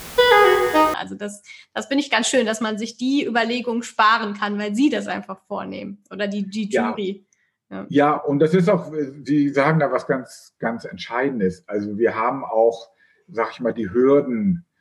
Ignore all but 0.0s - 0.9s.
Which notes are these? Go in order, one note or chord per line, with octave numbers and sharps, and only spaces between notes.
B4
G#4
F#4
D#4